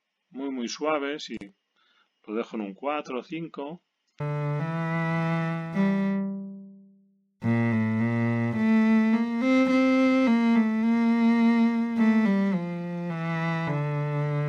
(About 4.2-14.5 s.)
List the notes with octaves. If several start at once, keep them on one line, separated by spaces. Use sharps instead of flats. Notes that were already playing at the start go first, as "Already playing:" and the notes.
Already playing: D3
E3
G3
A#2
A2
A#2
A3
A#3
C4
C4
A#3
A3
A#3
A3
G3
F3
E3
D3